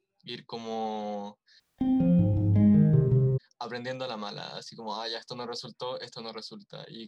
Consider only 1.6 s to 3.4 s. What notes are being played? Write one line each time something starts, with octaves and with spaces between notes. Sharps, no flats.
C4
F3
G#2
G#2
G#3
D#3
C3
C3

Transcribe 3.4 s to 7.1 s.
aprendiendo a la mala, así como, ah, ya esto no resultó, esto no resulta, y